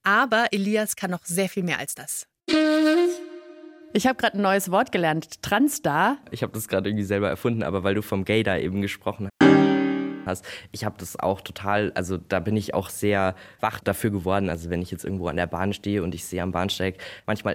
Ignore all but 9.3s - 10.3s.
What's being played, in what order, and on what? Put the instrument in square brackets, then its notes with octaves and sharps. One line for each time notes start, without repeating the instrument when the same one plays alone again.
[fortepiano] D#3 G3 C#4